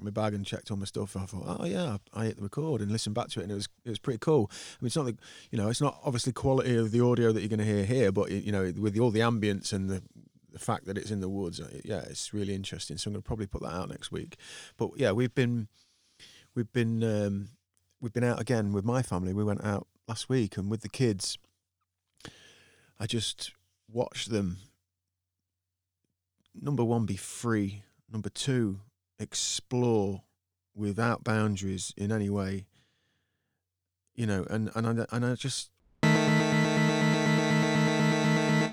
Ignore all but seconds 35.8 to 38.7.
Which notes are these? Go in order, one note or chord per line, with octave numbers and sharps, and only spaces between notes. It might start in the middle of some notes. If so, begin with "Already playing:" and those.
D#3 A3 B6